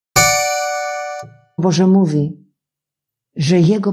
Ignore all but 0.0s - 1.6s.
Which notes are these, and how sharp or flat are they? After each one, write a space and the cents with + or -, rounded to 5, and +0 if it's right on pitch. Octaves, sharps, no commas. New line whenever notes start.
D5 +0 F#5 +0 D6 -10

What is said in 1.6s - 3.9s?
Boże mówi, że Jego